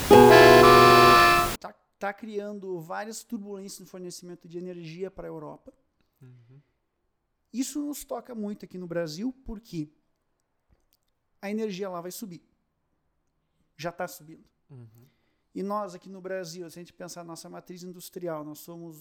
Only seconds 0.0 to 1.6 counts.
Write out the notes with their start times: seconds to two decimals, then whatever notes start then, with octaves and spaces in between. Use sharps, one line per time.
0.11 B2 G#4
0.31 E4 F4
0.63 F4 D6 E6